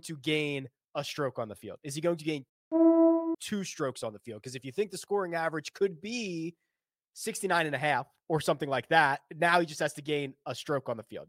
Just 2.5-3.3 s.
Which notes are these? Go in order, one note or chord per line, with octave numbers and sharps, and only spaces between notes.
E4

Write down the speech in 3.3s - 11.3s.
two strokes on the field? Because if you think the scoring average could be 69 and a half or something like that, now he just has to gain a stroke on the field,